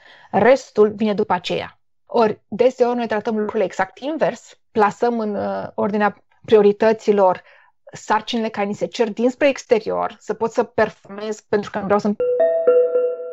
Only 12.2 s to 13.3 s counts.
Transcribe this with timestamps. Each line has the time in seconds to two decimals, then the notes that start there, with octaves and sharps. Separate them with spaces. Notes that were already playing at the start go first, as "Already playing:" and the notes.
Already playing: B4
12.40 E5
12.67 B4
12.95 B4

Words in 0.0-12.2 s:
Restul vine după aceea. Ori, deseori noi tratăm lucrurile exact invers, plasăm în uh, ordinea priorităților sarcinile care ni se cer dinspre exterior, să pot să performez pentru că vreau să-mi